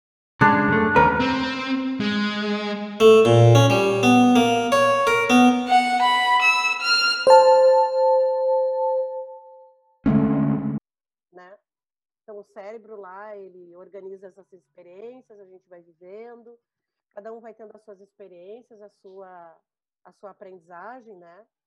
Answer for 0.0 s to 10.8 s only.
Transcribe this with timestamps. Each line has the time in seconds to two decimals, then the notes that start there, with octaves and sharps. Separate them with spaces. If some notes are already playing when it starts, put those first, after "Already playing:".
0.41 C#3 G#3 D4
0.68 F#2 A3
0.96 D#2 C#4 A#4 B4
1.20 C4
2.00 G#3
3.00 A3
3.25 A#2
3.55 C#4
3.70 G3
4.03 B3
4.36 A#3
4.72 C#5
5.07 A#4
5.30 B3
5.69 F#5
6.03 B5
6.42 E6
6.82 F6
7.27 C5 A5
10.06 D3 G#3 A3 C#4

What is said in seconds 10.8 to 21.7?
né? Então, o cérebro lá, ele organiza essas experiências, a gente vai vivendo, cada um vai tendo as suas experiências, a sua, a sua aprendizagem, né?